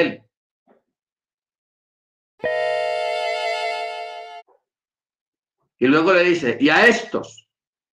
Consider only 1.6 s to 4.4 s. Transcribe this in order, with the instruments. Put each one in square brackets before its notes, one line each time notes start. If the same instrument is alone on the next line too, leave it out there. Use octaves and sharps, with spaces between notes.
[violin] A4 F5 [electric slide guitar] B4 D#5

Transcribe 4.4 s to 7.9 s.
Y luego le dice, y a estos,